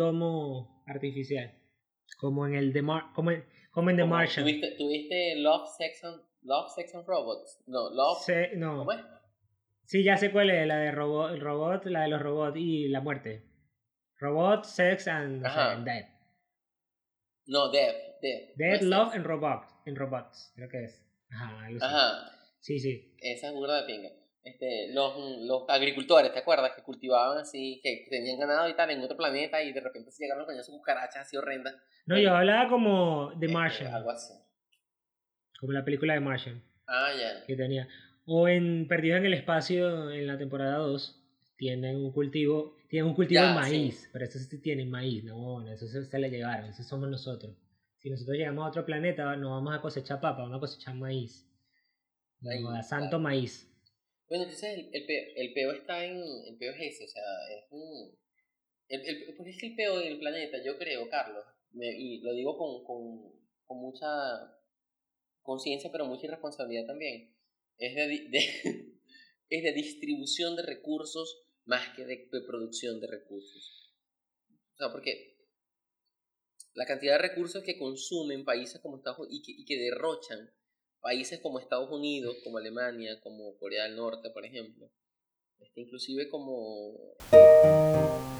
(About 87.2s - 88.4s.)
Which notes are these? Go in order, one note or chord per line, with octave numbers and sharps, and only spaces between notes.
C3 A#4 D#5
D#3
C3